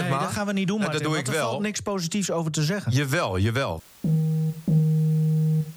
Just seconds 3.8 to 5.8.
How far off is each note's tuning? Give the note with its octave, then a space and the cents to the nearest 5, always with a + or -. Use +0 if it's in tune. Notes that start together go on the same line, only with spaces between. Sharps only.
D#3 +25
D#3 +10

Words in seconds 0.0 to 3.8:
nee, maar. dat gaan we niet doen, En Martin, Dat doe ik er wel. valt niks positiefs over te zeggen. Jawel, jawel.